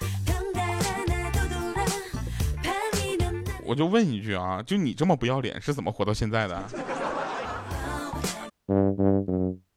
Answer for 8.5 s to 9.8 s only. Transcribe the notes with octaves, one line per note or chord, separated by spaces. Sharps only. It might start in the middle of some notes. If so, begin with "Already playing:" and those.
G2
G2
F#2